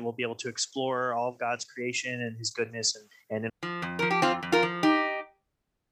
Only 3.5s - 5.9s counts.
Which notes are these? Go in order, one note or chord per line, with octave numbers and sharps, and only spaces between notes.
F3
F2
F3 A#4
G4
F2 C4 F4
F2
F4 A#4
F3
D#4 G4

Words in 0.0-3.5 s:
We'll be able to explore all of God's creation and His goodness, and and in